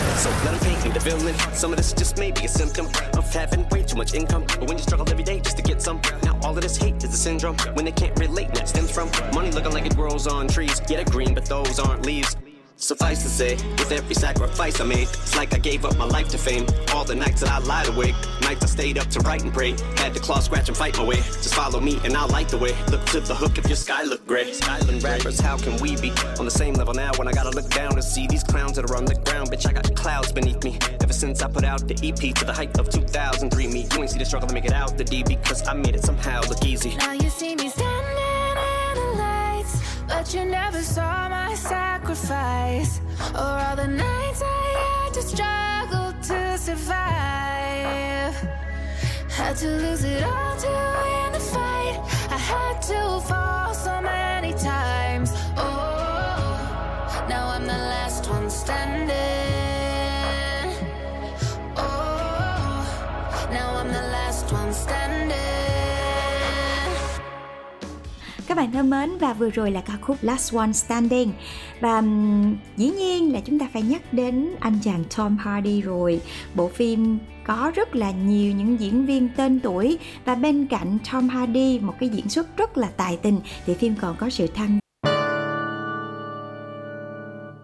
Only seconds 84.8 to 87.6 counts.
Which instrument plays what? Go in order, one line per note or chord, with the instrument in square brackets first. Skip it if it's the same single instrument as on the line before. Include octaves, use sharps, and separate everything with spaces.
[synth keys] A2 D3 G#3 D5 F#6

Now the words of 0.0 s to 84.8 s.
So let them paint me the villain. Some of this just may be a symptom of having way too much income. But when you struggle every day just to get some, now all of this hate is a syndrome. When they can't relate, that stems from money looking like it grows on trees. Yeah, they're green, but those aren't leaves. Suffice to say, with every sacrifice I made, it's like I gave up my life to fame. All the nights that I lied awake, nights I stayed up to write and pray. Had to claw, scratch, and fight my way. Just follow me and I'll light the way. Look to the hook if your sky look gray. Skyland rappers, how can we be on the same level now when I gotta look down to see these clowns that are on the ground? Bitch, I got clouds beneath me. Ever since I put out the EP to the height of 2003, me, you ain't see the struggle to make it out the D because I made it somehow look easy. Now you see me but you never saw my sacrifice or all the nights I had to struggle to survive. Had to lose it all to win the fight. I had to fall so many times. Oh, now I'm the last one standing. Bạn thân mến và vừa rồi là ca khúc Last One Standing và um, dĩ nhiên là chúng ta phải nhắc đến anh chàng Tom Hardy rồi. Bộ phim có rất là nhiều những diễn viên tên tuổi và bên cạnh Tom Hardy một cái diễn xuất rất là tài tình thì phim còn có sự tham